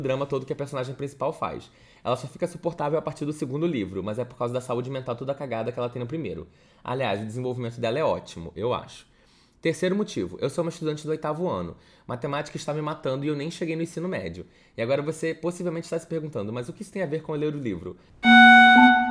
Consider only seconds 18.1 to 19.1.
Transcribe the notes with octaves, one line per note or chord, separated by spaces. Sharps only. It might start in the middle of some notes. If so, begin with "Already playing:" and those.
A#3 F#5
B3 A5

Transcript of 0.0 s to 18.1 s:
drama todo que a personagem principal faz. Ela só fica suportável a partir do segundo livro, mas é por causa da saúde mental toda cagada que ela tem no primeiro. Aliás, o desenvolvimento dela é ótimo, eu acho. Terceiro motivo, eu sou uma estudante do oitavo ano. Matemática está me matando e eu nem cheguei no ensino médio. E agora você possivelmente está se perguntando, mas o que isso tem a ver com ler o livro?